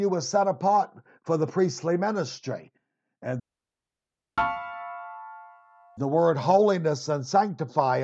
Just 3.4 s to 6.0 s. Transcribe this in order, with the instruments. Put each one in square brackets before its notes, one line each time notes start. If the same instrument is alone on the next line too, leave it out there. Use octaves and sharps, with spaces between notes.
[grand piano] F5 A5 B5 C#6 E6 F6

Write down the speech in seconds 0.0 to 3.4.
you were set apart for the priestly ministry. And